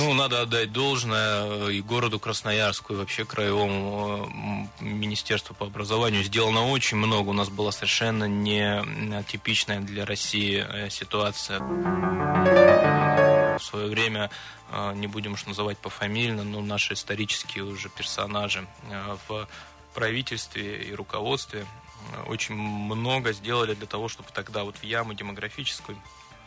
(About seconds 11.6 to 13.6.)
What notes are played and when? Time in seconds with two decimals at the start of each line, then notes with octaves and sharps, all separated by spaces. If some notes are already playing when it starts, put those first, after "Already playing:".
Already playing: C2
11.69 F3
11.85 F#2
12.03 F#2
12.19 D3
12.35 F#2
12.46 C#5
12.52 F3 D5
12.68 G#1 D#5
12.84 D3
13.01 D3
13.17 D3 C#5